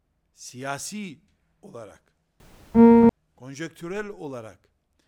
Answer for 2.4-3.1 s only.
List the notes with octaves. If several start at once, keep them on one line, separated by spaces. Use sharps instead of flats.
A#3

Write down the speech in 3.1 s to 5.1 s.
konjektürel olarak